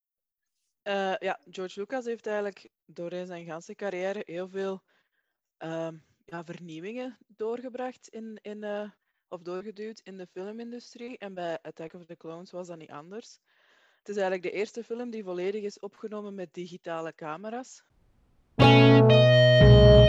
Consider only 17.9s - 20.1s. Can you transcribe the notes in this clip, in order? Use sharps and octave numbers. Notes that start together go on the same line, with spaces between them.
B2 A3 C#4 C#5 G#5
D#5
B1 A#2 C#3 G#3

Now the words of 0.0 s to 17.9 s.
Eh, ja, George Lucas heeft eigenlijk door zijn ganse carrière heel veel ehm, ja, vernieuwingen doorgebracht in, in, eh, of doorgeduwd in de filmindustrie. En bij Attack of the Clones was dat niet anders. Het is eigenlijk de eerste film die volledig is opgenomen met digitale camera's.